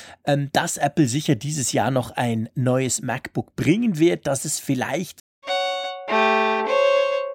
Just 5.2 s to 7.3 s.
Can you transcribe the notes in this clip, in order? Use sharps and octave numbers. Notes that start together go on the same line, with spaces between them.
C#5 F#5
A3 G4
C5 C#5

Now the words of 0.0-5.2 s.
ähm, dass Apple sicher dieses Jahr noch ein neues MacBook bringen wird, dass es vielleicht